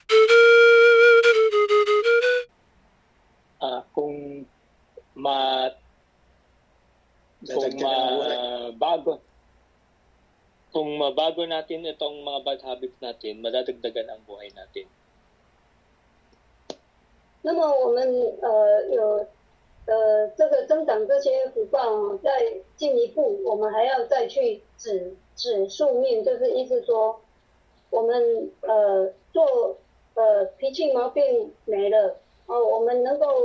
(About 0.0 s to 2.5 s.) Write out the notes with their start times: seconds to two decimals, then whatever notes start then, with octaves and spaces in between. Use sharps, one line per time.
0.10 A4
0.28 A#4
1.23 A#4
1.34 A4
1.51 G#4
1.69 G#4
1.86 G#4
2.04 A#4
2.21 B4